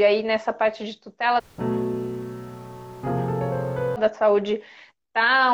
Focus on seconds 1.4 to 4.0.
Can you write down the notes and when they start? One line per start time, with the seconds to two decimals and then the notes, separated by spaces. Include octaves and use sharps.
1.58 B2 F#3 A3
3.03 C3 F3 A#3 G#4
3.28 A4
3.41 C#5
3.52 C5
3.76 B4